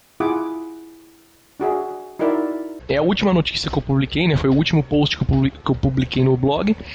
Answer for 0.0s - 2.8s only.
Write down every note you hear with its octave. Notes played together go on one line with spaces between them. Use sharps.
E4 F4 G#4 F#5 D6 D#6
D4 F#4 G#4 E5
D#4 E4 F#4 A#4 D5 E5